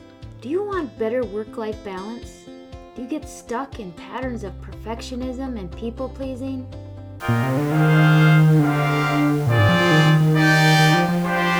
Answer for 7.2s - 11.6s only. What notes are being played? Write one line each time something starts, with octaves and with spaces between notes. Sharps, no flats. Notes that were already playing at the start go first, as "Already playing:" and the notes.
Already playing: A#3 F4 A#4 D#5 G5
A#2
C3
D3
D#3 D4 G#4 C5 F5
D3 C4 G4 A#4 F5
A#2 C4 F4 G#4 D5
G#2
F3
F3
D#3
D#3
D#3
D#4 G4 D5 G5
D#3
F3
F3
G3 D4 G4 C5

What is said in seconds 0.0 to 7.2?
Do you want better work life balance? Do you get stuck in patterns of perfectionism and people pleasing?